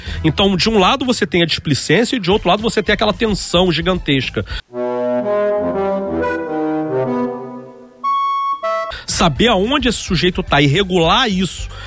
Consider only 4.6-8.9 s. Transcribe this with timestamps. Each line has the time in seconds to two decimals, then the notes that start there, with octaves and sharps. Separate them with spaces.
4.71 B2
5.21 G#3
5.57 F2
5.72 G3
6.03 E2
6.21 B4
6.44 D#3
6.87 C3
7.05 B3
8.04 C#6
8.63 E5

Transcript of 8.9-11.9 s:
Saber aonde esse sujeito está e regular isso